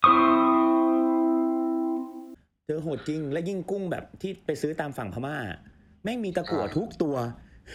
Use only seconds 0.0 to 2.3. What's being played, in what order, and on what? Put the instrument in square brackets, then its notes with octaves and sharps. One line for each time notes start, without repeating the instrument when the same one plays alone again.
[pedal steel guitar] C4 E4 C5 C#6 D#6